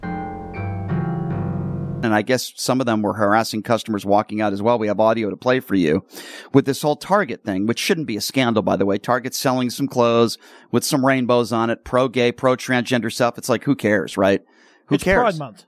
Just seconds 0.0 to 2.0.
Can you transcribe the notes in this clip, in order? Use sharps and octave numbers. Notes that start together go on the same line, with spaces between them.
F1 G#3 G5 C7
G2 E4 G4 C#7 D7
C#3 E3 F#3 F4 G4 G#4
G1